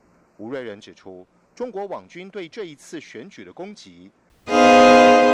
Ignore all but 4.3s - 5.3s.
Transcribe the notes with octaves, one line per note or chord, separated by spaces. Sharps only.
B3 D#4 G#4 C5 F5 D#6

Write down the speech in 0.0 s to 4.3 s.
吴瑞仁指出，中国网军对这一次选举的攻击，